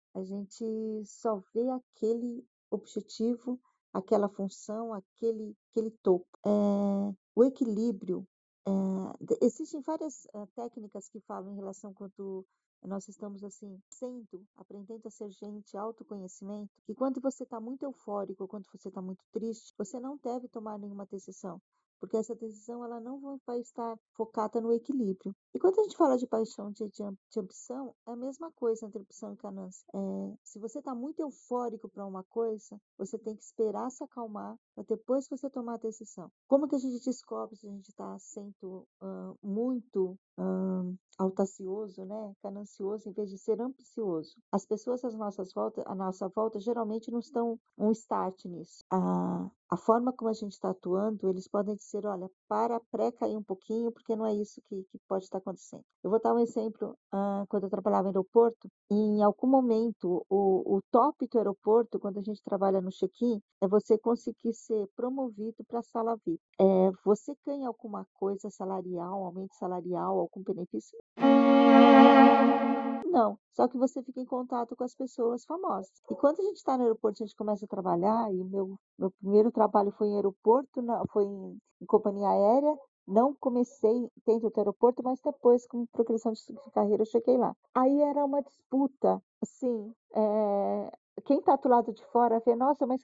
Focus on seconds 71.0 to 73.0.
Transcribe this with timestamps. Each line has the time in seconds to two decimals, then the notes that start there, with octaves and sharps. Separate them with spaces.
71.19 A#3 C#4